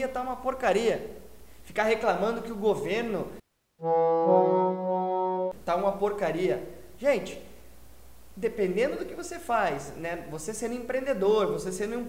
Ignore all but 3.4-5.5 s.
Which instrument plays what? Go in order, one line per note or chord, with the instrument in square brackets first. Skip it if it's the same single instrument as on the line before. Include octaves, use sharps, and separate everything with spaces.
[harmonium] E3
F#3
F#3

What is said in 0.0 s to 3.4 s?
está uma porcaria. Ficar reclamando que o governo